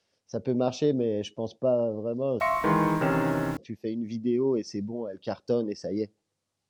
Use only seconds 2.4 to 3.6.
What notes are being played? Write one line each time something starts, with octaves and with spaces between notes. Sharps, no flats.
E5 F5 C6 C#6 A#6 C#7
D#3 E3 G#3 C6
C3 D#3 E3 C#4 F6 E7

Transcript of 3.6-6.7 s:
Tu fais une vidéo et c'est bon, elle cartonne et ça y est.